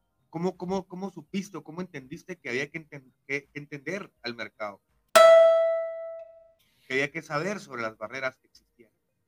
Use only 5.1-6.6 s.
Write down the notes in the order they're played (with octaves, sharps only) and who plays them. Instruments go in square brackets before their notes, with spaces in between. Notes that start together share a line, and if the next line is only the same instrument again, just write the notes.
[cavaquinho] E5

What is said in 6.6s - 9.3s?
Que había que saber sobre las barreras que existían.